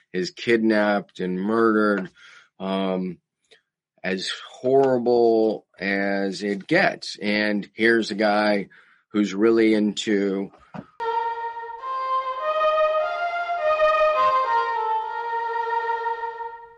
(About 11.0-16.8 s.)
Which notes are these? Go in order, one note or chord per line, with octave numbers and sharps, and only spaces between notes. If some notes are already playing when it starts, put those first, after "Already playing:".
Already playing: A#4
C5
D#5
F5
D#5
C5
A#4
A4
A#4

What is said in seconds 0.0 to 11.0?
is kidnapped and murdered. Um, as horrible as it gets. And here's a guy who's really into